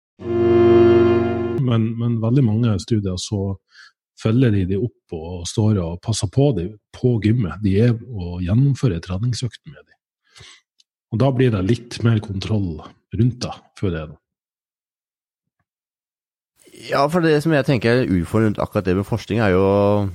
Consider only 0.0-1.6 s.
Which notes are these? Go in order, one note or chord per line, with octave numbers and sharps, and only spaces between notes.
F#2 A#2 F4